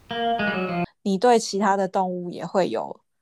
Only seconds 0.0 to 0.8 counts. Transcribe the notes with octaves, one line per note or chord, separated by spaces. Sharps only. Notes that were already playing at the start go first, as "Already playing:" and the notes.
A#3
G#3
G3
F#3
F3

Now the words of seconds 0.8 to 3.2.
你对其他的动物也会有